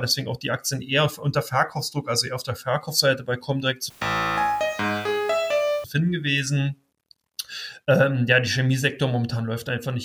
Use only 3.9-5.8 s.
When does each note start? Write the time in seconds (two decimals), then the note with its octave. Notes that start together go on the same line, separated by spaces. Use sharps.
4.01 A1
4.38 G#5
4.61 D#5
4.79 G#2
5.05 G#4
5.29 E5
5.50 D5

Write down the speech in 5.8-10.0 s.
finden gewesen. Ähm, ja, die Chemiesektor momentan läuft einfach nicht.